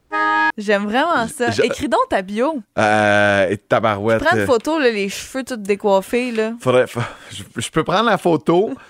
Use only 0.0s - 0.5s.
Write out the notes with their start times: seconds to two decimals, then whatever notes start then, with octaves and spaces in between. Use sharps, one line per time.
0.12 D#4 G#4 D#5 G#5